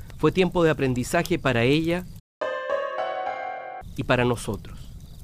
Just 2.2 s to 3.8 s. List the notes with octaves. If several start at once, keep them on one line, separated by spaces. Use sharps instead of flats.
C5 D5
C#5 D#5
E5 F#5
F5 G5